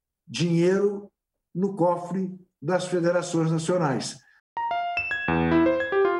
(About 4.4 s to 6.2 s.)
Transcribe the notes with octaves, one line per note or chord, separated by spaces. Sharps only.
A#5
F5
E7
G#6
E2
E4
C5
G#6
G4
F4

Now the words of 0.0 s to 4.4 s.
Dinheiro no cofre das federações nacionais.